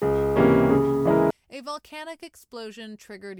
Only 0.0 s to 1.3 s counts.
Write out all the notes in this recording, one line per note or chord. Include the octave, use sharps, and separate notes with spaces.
C#2 G#4
C3 E3 A#3 C#4 G4
C#3 G#4
E3 G#3 E4 A#4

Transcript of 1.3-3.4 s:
a volcanic explosion triggered